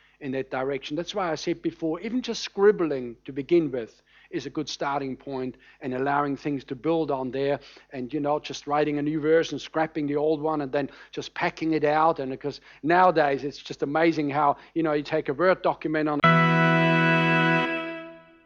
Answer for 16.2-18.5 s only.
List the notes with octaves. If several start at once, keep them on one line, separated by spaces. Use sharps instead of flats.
E3 B3 E4 F#4 B4 E5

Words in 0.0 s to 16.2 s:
in that direction. That's why I said before, even just scribbling to begin with is a good starting point and allowing things to build on there and you know just writing a new version scrapping the old one and then just packing it out. And because nowadays it's just amazing how you know you take a word document on